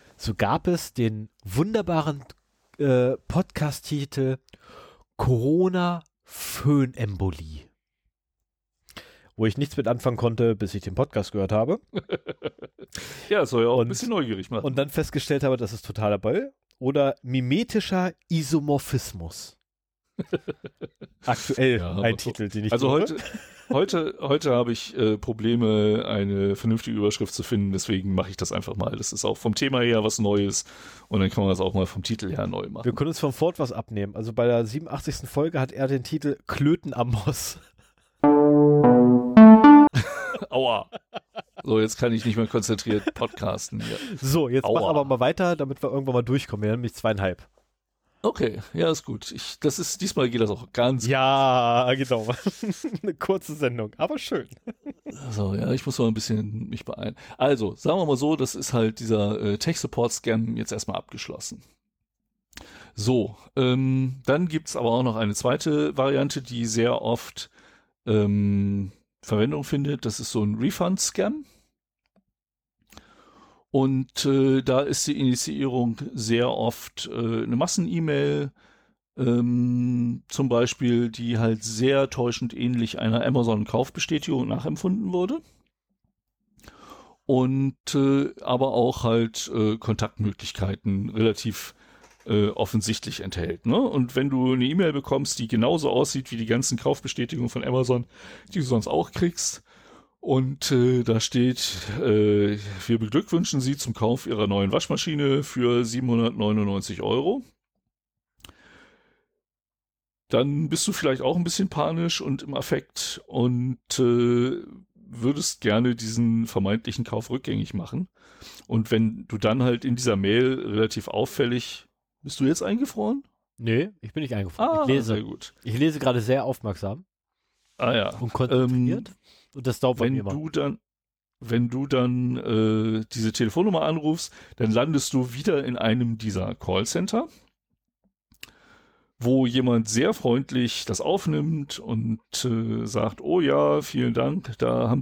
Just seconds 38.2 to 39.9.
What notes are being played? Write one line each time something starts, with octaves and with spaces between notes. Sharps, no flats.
D3
B2
A3
D4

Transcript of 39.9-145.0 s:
Aua. So, jetzt kann ich nicht mehr konzentriert podcasten hier. So, jetzt Aua. mach aber mal weiter, damit wir irgendwann mal durchkommen. Wir haben nämlich zweieinhalb. Okay, ja, ist gut. Ich, das ist, diesmal geht das auch ganz Ja, genau. Eine kurze Sendung, aber schön. So, ja, ich muss mal ein bisschen mich beeilen. Also, sagen wir mal so, das ist halt dieser äh, Tech-Support-Scam jetzt erstmal abgeschlossen. So, ähm, dann gibt's aber auch noch eine zweite Variante, die sehr oft ähm, Verwendung findet. Das ist so ein Refund-Scam. Und äh, da ist die Initiierung sehr oft äh, eine Massen-E-Mail, ähm, zum Beispiel, die halt sehr täuschend ähnlich einer Amazon-Kaufbestätigung nachempfunden wurde. Und äh, aber auch halt äh, Kontaktmöglichkeiten relativ äh, offensichtlich enthält. Ne? Und wenn du eine E-Mail bekommst, die genauso aussieht wie die ganzen Kaufbestätigungen von Amazon, die du sonst auch kriegst, und äh, da steht, äh, wir beglückwünschen Sie zum Kauf Ihrer neuen Waschmaschine für 799 Euro. Dann bist du vielleicht auch ein bisschen panisch und im Affekt und äh, würdest gerne diesen vermeintlichen Kauf rückgängig machen. Und wenn du dann halt in dieser Mail relativ auffällig, bist du jetzt eingefroren? Nee, ich bin nicht eingefroren. ich sehr lese, gut. ich lese gerade sehr aufmerksam Ah ja. und konzentriert. und das dauert bei mir wenn immer. du dann wenn du dann äh, diese Telefonnummer anrufst, dann landest du wieder in einem dieser Callcenter, wo jemand sehr freundlich das aufnimmt und äh, sagt, oh ja, vielen Dank, da haben